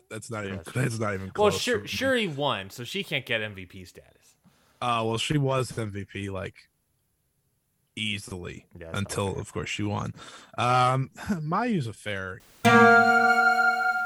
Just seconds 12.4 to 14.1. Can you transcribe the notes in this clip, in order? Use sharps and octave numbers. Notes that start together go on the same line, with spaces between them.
A#3 F#5 F6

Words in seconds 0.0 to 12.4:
That's not even. that's not even Well, close. sure, sure he won, so she can't get MVP status. Uh, well, she was MVP like easily Yeah, until, of course, she won. Um, Mayu's a fair,